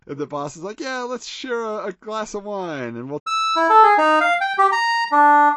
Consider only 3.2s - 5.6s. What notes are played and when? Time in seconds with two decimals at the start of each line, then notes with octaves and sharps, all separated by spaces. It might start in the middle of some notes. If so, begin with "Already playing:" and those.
3.27 E6
3.56 E4
3.70 A4
3.83 G#4
3.98 D#4
4.21 F5
4.41 G5
4.58 G4
4.72 A#5
5.12 D4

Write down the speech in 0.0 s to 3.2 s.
And the boss is like, yeah, let's share a, a glass of wine and we'll